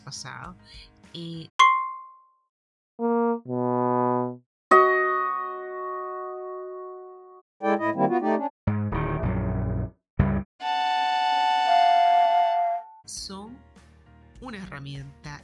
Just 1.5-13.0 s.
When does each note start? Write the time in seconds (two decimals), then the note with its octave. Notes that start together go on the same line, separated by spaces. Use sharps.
1.59 C6 C#6 C7
3.00 A#3
3.48 B2
4.71 F#4 D#5
7.63 G#3 E4 A4 D5 G5
7.79 A2 E4 D#5
7.95 D#3 G3 A#3 C4 E4
8.08 B3 F4 F#4
8.21 A3 D#4 G4 D5
8.37 C#4 D4
8.67 G#2
8.91 D1 D#3
9.23 A#1 F#2
10.19 C#2 G2 C#3 G3
10.62 F#5 A5
11.67 F5